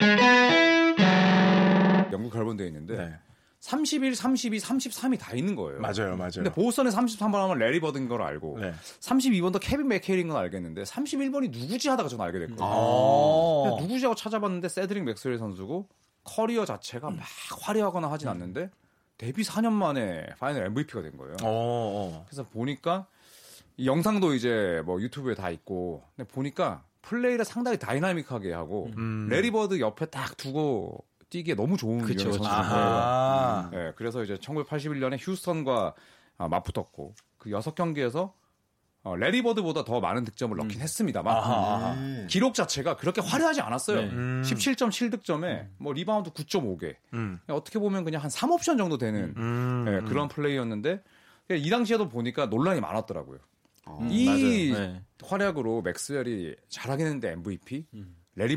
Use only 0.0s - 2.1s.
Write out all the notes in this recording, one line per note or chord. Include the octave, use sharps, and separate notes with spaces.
G#3
B3 B4
E4
F#3 G#3